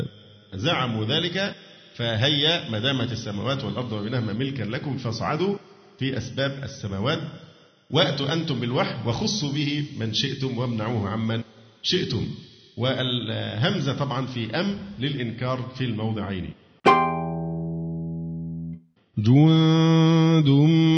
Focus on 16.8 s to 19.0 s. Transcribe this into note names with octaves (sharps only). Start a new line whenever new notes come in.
E2 G4 G5 C6